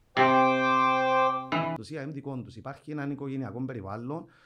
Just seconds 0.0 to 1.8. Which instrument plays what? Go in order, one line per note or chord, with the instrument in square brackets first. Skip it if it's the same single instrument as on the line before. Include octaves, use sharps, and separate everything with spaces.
[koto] C3 [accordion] C5 G5 D6
[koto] E3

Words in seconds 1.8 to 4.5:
το CIM δικό τους. Υπάρχει ένα οικογενειακό περιβάλλον